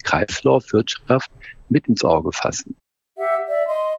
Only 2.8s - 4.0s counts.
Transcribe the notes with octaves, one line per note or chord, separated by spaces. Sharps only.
G4 E5 F#5
D5 E5
D#5 C6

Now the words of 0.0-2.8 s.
Kreislaufwirtschaft, mit ins Auge fassen.